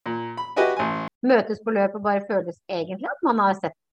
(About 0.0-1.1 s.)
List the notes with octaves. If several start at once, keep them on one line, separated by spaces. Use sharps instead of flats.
A#2
B5
F#4 G4 B4 D#5 E5 G#5
A1 G#5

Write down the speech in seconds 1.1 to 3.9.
Møtes på løp og bare føles egentlig at man har sett